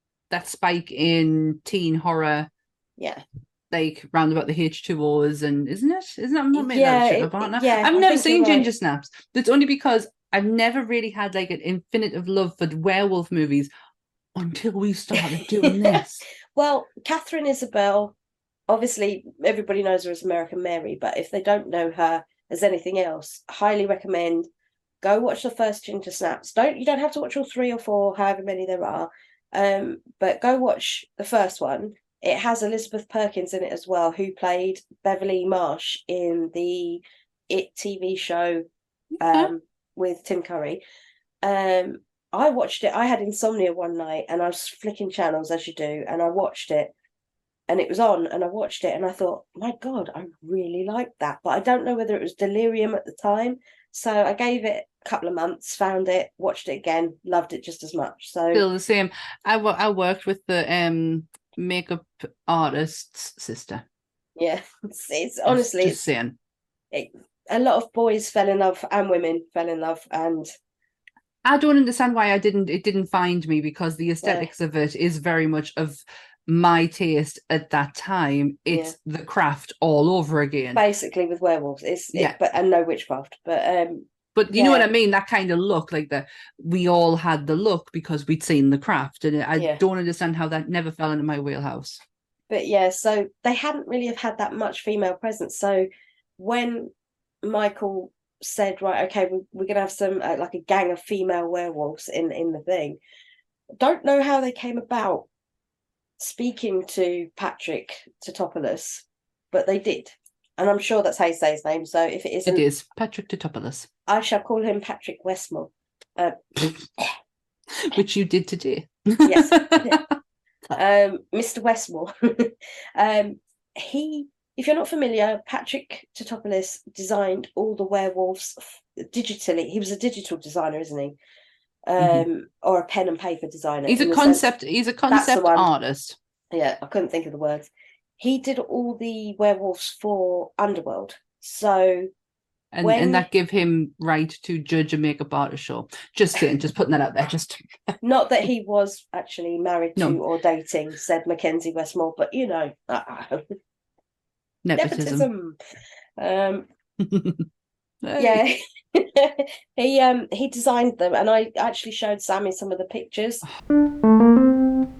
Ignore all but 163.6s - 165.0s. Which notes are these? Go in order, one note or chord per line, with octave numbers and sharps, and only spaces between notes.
D4
A3
A#3
C4